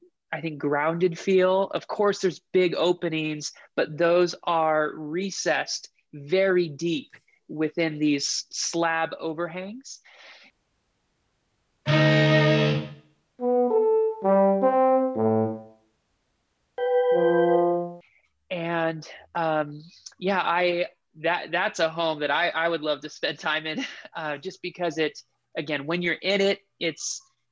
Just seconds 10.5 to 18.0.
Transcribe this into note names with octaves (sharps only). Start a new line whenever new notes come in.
D2 D#4
B3
A4
G3
C4
A2
B4 G5
F3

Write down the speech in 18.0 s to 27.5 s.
and um, yeah, I that that's a home that I I would love to spend time in, uh, just because it again when you're in it, it's